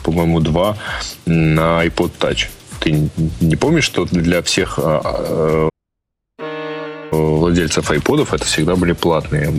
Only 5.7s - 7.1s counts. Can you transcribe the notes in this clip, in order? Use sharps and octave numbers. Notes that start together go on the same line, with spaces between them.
D#3 D4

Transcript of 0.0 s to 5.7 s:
по-моему, 2 на iPod Touch. Ты не помнишь, что для всех а, а,